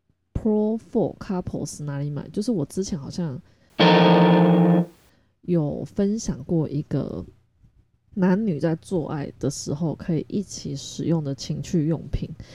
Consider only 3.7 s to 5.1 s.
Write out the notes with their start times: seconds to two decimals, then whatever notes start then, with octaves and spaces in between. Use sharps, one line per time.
3.80 E3 F3 D#4 A4 A#4 C5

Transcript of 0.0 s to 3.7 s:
Pro Four Couples 哪里买？就是我之前好像